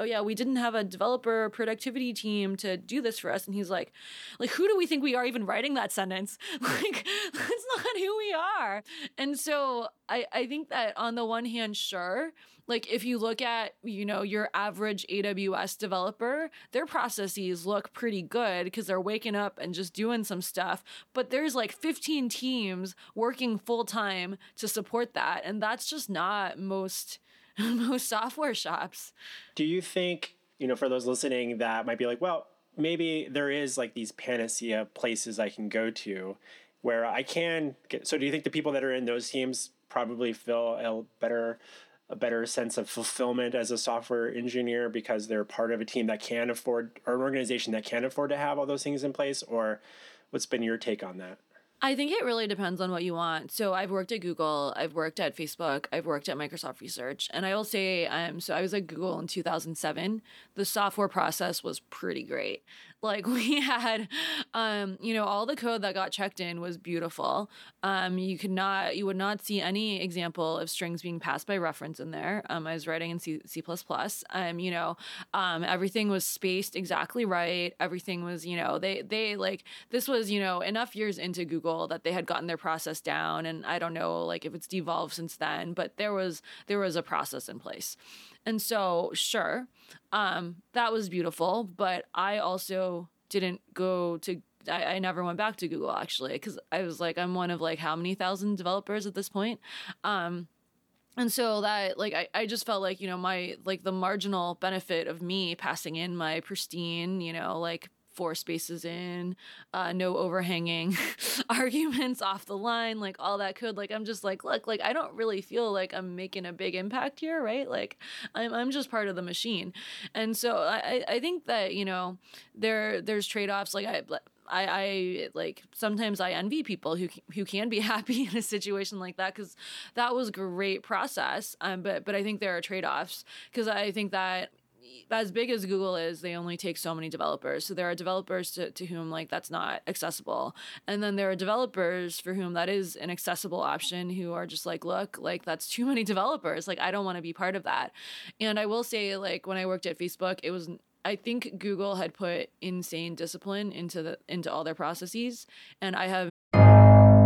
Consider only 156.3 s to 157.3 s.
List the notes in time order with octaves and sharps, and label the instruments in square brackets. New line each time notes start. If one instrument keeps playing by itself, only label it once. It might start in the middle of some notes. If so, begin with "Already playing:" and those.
[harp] G#1 D#5 C7